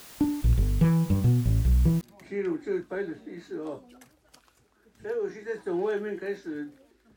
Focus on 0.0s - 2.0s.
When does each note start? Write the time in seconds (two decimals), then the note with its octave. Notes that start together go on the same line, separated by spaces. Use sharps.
0.21 D4
0.44 A#1
0.58 G1
0.81 E3
1.10 G2
1.24 B2
1.46 A1
1.65 B1
1.85 E3